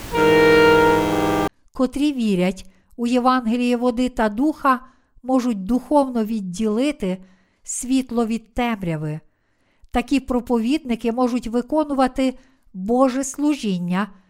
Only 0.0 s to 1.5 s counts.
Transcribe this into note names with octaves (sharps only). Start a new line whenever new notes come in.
G#2 E3 A#4
G4